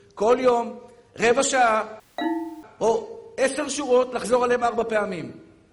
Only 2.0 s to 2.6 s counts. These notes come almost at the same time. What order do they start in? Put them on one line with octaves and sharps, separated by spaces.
F5 D#4 E4